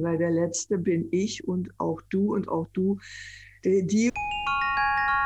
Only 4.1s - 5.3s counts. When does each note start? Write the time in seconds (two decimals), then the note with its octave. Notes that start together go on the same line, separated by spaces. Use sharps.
4.16 G#5 D#7
4.31 F7
4.47 C#6 F6 D#7
4.61 A#6
4.77 G#5 G#6
4.97 A#6
5.08 C#6 F6